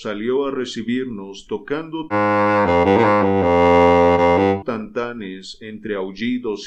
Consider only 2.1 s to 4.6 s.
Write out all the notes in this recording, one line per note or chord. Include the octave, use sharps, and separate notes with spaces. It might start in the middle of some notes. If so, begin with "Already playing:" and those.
Already playing: G#2
F2
G2
A#2
G#2
G2
F2
F2
G2